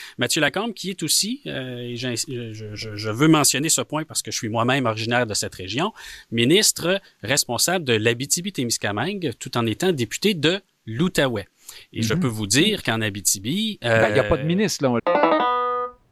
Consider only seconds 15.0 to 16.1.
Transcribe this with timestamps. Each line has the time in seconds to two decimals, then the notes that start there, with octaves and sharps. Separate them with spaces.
15.07 F3
15.15 D4
15.23 E3
15.31 D#4
15.40 B3